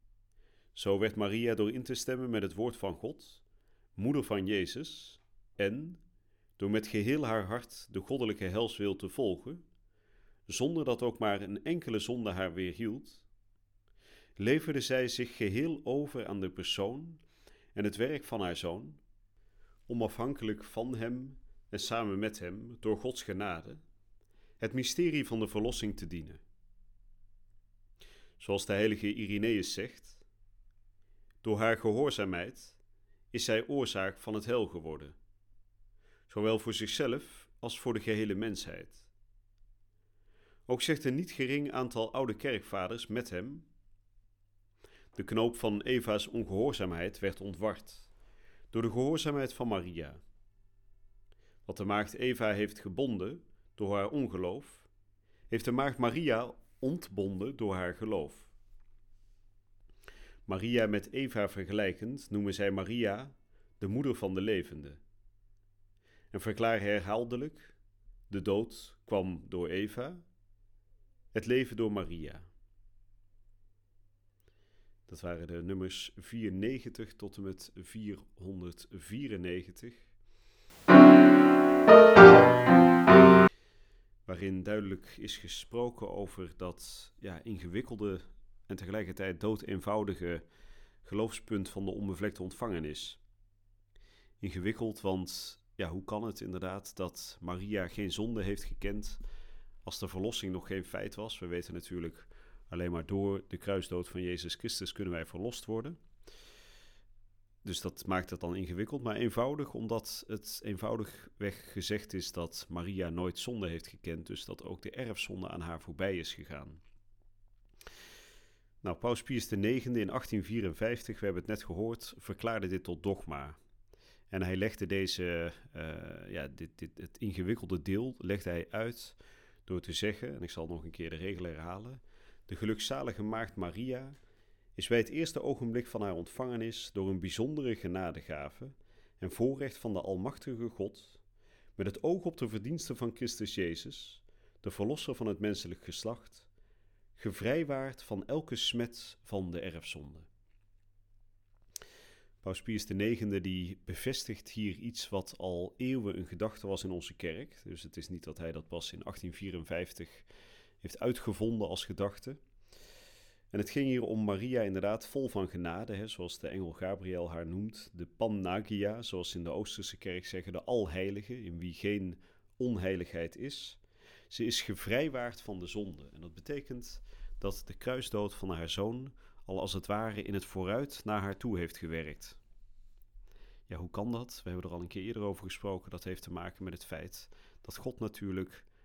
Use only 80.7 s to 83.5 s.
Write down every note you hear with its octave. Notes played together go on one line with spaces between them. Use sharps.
D3 F#3 C4 C#4 E4 F#4
A3 A#4 D#5
A#1 F3 G4 F#5 D6 F6
B2
F3 C4
F#2 C3